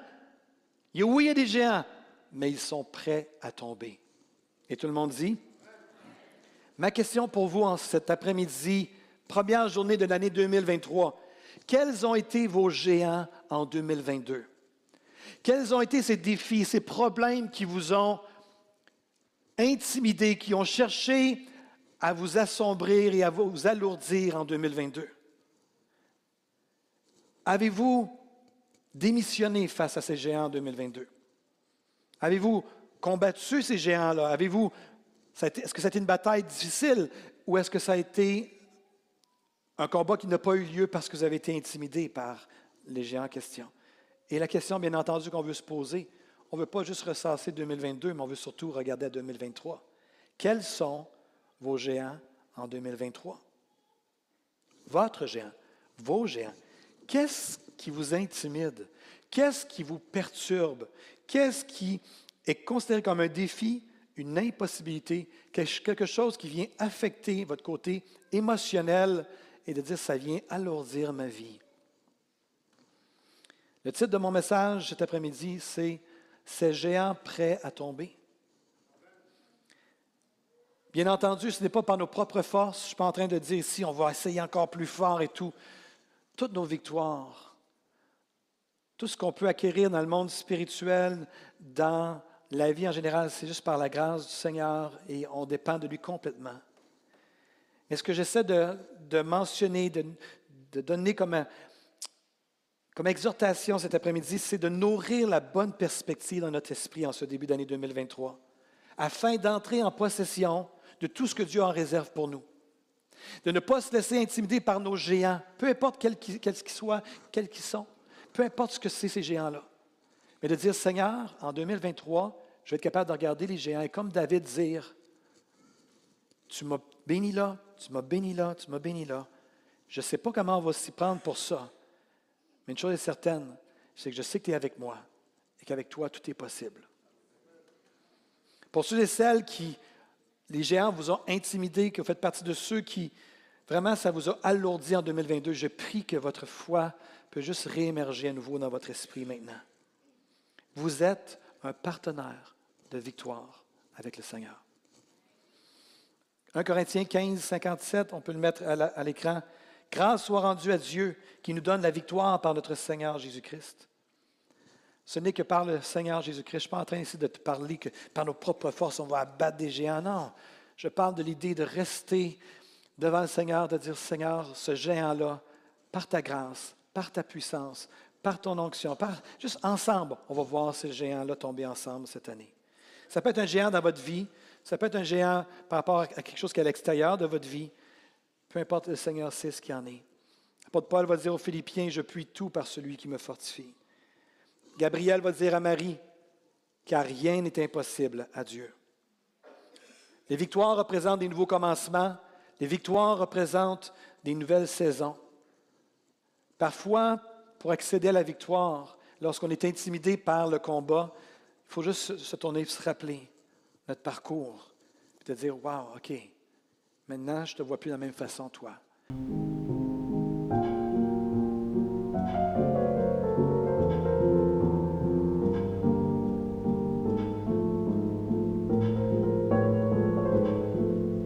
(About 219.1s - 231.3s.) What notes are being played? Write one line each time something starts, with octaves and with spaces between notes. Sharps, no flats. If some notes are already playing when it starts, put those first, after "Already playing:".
Already playing: C3
D#3 G#3
C3
D#3 G#3
A#2 F5 G5
F#3 A#3
A#2
F#3 A#3
F#2 E5 F#5
D#5 F5
C#3 F#3 A3 C5 D5
B4 C#5
F#2 A#4 C5
A4
C#3 F#3 A3
A#4
C5
E2 A4 B4
A#4 C5
C3 F3
A4 B4
E2
C3 F3
G2 A#4
D3 G3 A#3
G2
D3 G3 A#3
G#2 A4
F3 A3
G#2
F3 A3
A2 A#4
A#4 C5
F3 G#3
A#4 C5
A2 B4 C#5
F3 G#3 A4 B4
C#5
C5
G#2 A4 B4
F3 A3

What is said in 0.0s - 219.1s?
A, oui, il y a des géants, mais ils sont prêts à tomber. Et tout le monde dit Ma question pour vous en cet après-midi, première journée de l'année 2023. Quels ont été vos géants en 2022? Quels ont été ces défis, ces problèmes qui vous ont intimidé, qui ont cherché à vous assombrir et à vous alourdir en 2022? Avez-vous démissionné face à ces géants en 2022? Avez-vous combattu ces géants-là? Avez-vous, est-ce que ça a été une bataille difficile ou est-ce que ça a été un combat qui n'a pas eu lieu parce que vous avez été intimidé par les géants en question. Et la question, bien entendu, qu'on veut se poser, on ne veut pas juste ressasser 2022, mais on veut surtout regarder à 2023. Quels sont vos géants en 2023? Votre géant, vos géants. Qu'est-ce qui vous intimide? Qu'est-ce qui vous perturbe? Qu'est-ce qui est considéré comme un défi, une impossibilité, quelque chose qui vient affecter votre côté émotionnel, et de dire ça vient alourdir ma vie. Le titre de mon message cet après-midi, c'est Ces géants prêts à tomber. Bien entendu, ce n'est pas par nos propres forces. Je ne suis pas en train de dire ici, on va essayer encore plus fort et tout. Toutes nos victoires, tout ce qu'on peut acquérir dans le monde spirituel, dans la vie en général, c'est juste par la grâce du Seigneur et on dépend de lui complètement. Mais ce que j'essaie de, mentionner, de, donner comme, exhortation cet après-midi, c'est de nourrir la bonne perspective dans notre esprit en ce début d'année 2023, afin d'entrer en possession de tout ce que Dieu en réserve pour nous. De ne pas se laisser intimider par nos géants, peu importe quels qu'ils soient, quels qu'ils sont, peu importe ce que c'est ces géants-là. Mais de dire, Seigneur, en 2023, je vais être capable de regarder les géants et comme David dire, tu m'as béni là, tu m'as béni là, tu m'as béni là. Je ne sais pas comment on va s'y prendre pour ça. Mais une chose est certaine, c'est que je sais que tu es avec moi et qu'avec toi, tout est possible. Pour ceux et celles qui, les géants vous ont intimidé, que vous faites partie de ceux qui, vraiment, ça vous a alourdi en 2022, je prie que votre foi peut juste réémerger à nouveau dans votre esprit maintenant. Vous êtes un partenaire de victoire avec le Seigneur. 1 Corinthiens 15, 57, on peut le mettre à l'écran. Grâce soit rendue à Dieu qui nous donne la victoire par notre Seigneur Jésus-Christ. Ce n'est que par le Seigneur Jésus-Christ. Je ne suis pas en train ici de te parler que par nos propres forces, on va abattre des géants. Non, je parle de l'idée de rester devant le Seigneur, de dire, Seigneur, ce géant-là, par ta grâce, par ta puissance, par ton onction, par, juste ensemble, on va voir ces géants-là tomber ensemble cette année. Ça peut être un géant dans votre vie, ça peut être un géant par rapport à quelque chose qui est à l'extérieur de votre vie. Peu importe, le Seigneur sait ce qu'il en est. L'apôtre Paul va dire aux Philippiens, je puis tout par celui qui me fortifie. Gabriel va dire à Marie, car rien n'est impossible à Dieu. Les victoires représentent des nouveaux commencements. Les victoires représentent des nouvelles saisons. Parfois, pour accéder à la victoire, lorsqu'on est intimidé par le combat, il faut juste se tourner et se rappeler notre parcours, et te dire, wow, OK, maintenant je ne te vois plus de la même façon, toi.